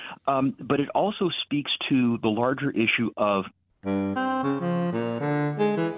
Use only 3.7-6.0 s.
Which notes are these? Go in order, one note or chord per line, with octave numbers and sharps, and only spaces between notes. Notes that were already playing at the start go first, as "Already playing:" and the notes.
G2
C4
C#3
F3
A#2
D3
G#3
E3